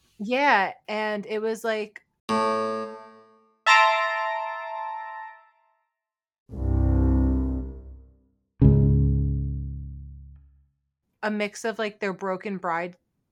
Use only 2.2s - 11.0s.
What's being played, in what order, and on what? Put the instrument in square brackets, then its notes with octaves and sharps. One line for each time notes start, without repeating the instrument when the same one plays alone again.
[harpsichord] A2
[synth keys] E5 A5 A#5 C6 A#6 D7
[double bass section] C2 G2
[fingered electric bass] C#2 G#2 C#3